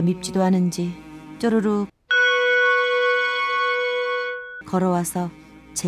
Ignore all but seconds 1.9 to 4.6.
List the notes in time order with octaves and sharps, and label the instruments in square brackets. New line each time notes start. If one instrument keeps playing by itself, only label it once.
[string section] B4 C#6 [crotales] F#6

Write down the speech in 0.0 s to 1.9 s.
밉지도 않은지 쪼르르